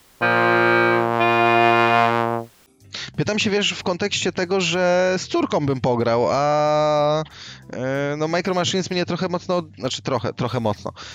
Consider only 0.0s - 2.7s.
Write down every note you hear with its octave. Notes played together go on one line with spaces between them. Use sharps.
A#2 F3
F4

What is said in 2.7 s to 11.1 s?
Pytam się, wiesz, w kontekście tego, że z córką bym pograł, a e, no Micro Machines mnie trochę mocno, znaczy trochę, trochę mocno,